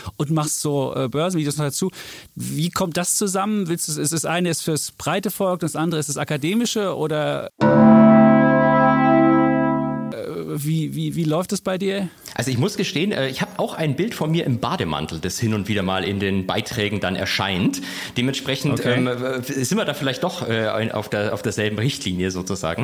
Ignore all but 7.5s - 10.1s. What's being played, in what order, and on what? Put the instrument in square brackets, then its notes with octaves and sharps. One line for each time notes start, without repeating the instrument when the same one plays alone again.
[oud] D2 [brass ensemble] C4 E4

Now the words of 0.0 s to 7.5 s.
und machst so äh, Börsenvideos noch dazu. Wie kommt das zusammen? Willst du, ist das eine ist fürs breite Volk, das andere ist das akademische oder